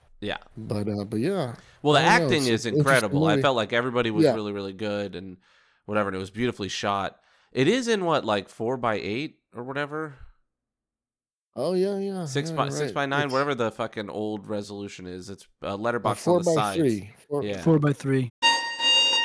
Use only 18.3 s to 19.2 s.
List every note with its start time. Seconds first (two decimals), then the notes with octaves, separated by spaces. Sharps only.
18.43 A#5
18.81 A#5